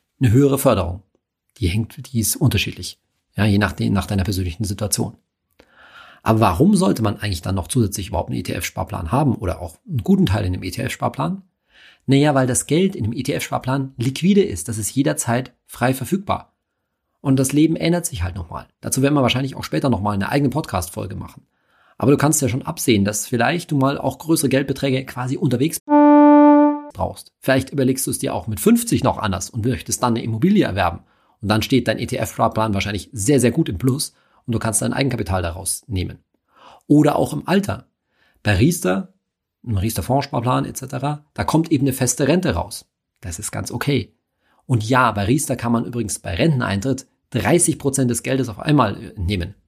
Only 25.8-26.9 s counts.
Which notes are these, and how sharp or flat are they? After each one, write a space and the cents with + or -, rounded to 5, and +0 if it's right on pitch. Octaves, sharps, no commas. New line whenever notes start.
D4 +0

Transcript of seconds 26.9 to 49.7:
brauchst. Vielleicht überlegst du es dir auch mit 50 noch anders und möchtest dann eine Immobilie erwerben. Und dann steht dein ETF-Sparplan wahrscheinlich sehr, sehr gut im Plus und du kannst dein Eigenkapital daraus nehmen. Oder auch im Alter. Bei Riester, im Riester-Fondssparplan etc., da kommt eben eine feste Rente raus. Das ist ganz okay. Und ja, bei Riester kann man übrigens bei Renteneintritt 30 Prozent des Geldes auf einmal äh, nehmen.